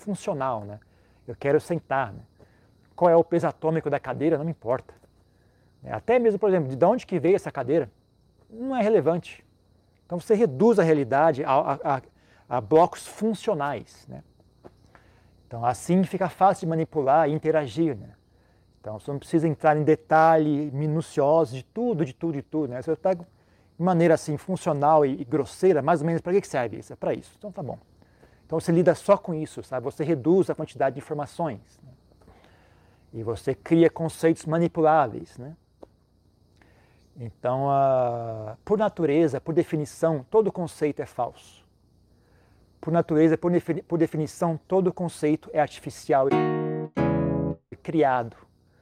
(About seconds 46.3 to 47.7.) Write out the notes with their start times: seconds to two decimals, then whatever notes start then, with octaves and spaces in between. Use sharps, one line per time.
46.31 D#3 A#3 D#4 F#4
46.97 E2 C#3 E3 G#3 C#4